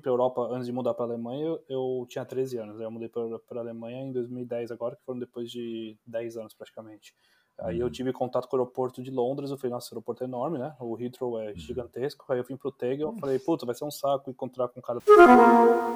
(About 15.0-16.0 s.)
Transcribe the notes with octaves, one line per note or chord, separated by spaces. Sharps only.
G#4
F4
B3
A#3